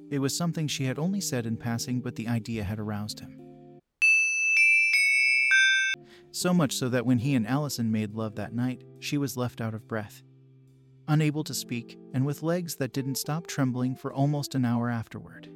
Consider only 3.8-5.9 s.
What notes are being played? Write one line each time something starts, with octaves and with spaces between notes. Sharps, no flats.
E7
D7
C#7
G6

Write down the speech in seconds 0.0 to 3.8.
It was something she had only said in passing, but the idea had aroused him